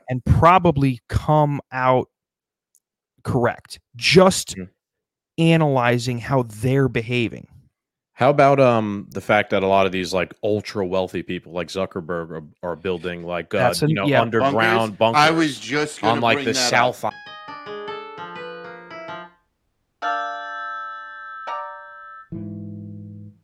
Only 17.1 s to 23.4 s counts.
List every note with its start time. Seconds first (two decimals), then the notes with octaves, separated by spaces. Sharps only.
17.11 G#5
17.26 D#5
17.48 D4
17.66 G#3
17.87 A4
18.18 F3
18.35 B4
18.64 A#3
18.90 E4
19.08 F3
20.02 A#3 D4 F5 E6 G6 A6
21.47 D5 F#5 A#5
22.32 G#2 E3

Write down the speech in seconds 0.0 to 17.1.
and probably come out correct just Mhm. analyzing how they're behaving How about um the fact that a lot of these like ultra wealthy people like Zuckerberg are, are building like uh, an- you know yeah. underground bunkers, I was just on like the South up.